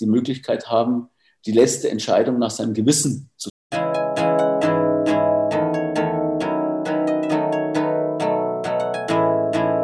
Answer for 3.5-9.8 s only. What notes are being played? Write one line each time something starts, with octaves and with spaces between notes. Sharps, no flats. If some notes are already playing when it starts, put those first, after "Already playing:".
C#3 E3 G#3 C#4 E4 G#5
G#5
C#3 E3 G#3 C#4 E4 G#5
F#5
G#2 E3 G#3 C#4 E4 E5
G#2 E3 G#3 C#4 E4
E2 D#3 A3 D#5
C#5
E2 D#3 A3 C#5
D#3 F#3 C#4 E4
D#3 F#3 C#4 E4 B4
D#5
E5
D#3 F#3 A3 D#4 D#5
C#5
D#3 F#3 A3 D#4 B4
B2 F#3 A3
B2 F#3 A3 F#5
F#5
G#5
A2 E3 G#3 C#4 E4 G#5
A2 E3 G#3 C#4 E4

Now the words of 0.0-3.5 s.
die Möglichkeit haben, die letzte Entscheidung nach seinem Gewissen zu